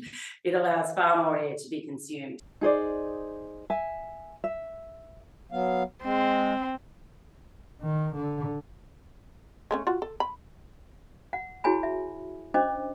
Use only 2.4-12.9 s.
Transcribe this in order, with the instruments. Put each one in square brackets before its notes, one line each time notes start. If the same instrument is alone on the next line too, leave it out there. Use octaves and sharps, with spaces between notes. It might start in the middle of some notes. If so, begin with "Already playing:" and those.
[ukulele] D#4 G#4 C5 D5
E5 G#5
E5
[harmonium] F#3 B3 F5
[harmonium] G#3 [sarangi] C4
[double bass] D#3
D3
[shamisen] G#3 A3 C#4
F4 F#4
A4
B5
[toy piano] F#5
E4 F#4 G#4 C#5 G#5 B5
E5
C#4 D4 C5 D#5 D6